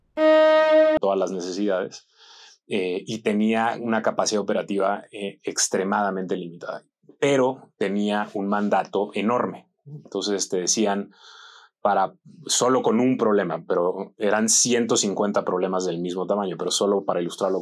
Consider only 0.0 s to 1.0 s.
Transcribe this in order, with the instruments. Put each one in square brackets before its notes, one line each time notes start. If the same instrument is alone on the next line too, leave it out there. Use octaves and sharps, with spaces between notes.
[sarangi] D#4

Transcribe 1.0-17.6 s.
todas las necesidades y tenía una capacidad operativa extremadamente limitada pero tenía un mandato enorme. Entonces te decían, para solo con un problema, pero eran 150 problemas del mismo tamaño, pero solo para ilustrarlo